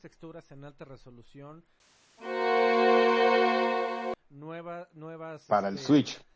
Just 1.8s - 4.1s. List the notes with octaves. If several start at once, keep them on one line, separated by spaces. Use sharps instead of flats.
A#3 F#4 C5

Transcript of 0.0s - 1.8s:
texturas en alta resolución,